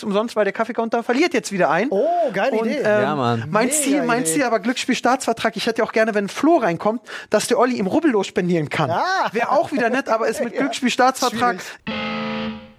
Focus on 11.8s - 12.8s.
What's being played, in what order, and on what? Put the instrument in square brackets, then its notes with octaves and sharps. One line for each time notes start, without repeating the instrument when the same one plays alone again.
[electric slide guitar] A3 C5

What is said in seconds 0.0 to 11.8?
umsonst, weil der Kaffeecounter verliert jetzt wieder ein. Oh, geile Und, Idee. ähm, Ja, Mann. Mein Mega Ziel, mein Idee. Ziel, aber Glücksspielstaatsvertrag, ich hätte ja auch gerne, wenn Flo reinkommt, dass der Olli ihm rubbellos spendieren kann. Ah. Wäre auch wieder nett, aber ist mit Glücksspielstaatsvertrag. Schwierig.